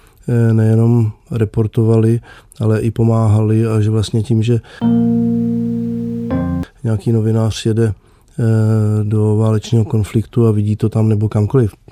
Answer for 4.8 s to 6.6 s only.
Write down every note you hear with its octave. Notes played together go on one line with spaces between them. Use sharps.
A#2 F3 A3 A#3 A#4
F2 D3 F3 C4 C5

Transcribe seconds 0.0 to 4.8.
eh, nejenom reportovali, ale i pomáhali a že vlastně tím, že